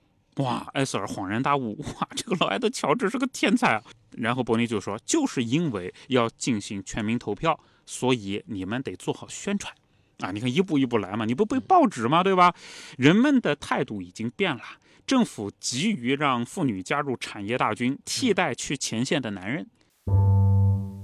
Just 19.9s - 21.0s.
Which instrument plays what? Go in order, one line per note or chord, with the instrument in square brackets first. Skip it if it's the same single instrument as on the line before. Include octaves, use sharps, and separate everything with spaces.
[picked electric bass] G2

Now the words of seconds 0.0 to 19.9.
哇，埃塞尔恍然大悟， 哇，这个老埃德乔治是个天才啊！然后伯尼就说，就是因为要进行全民投票，所以你们得做好宣传啊！你看一步一步来嘛，你不被报纸吗？对吧？人们的态度已经变了，政府急于让妇女加入产业大军，替代去前线的男人。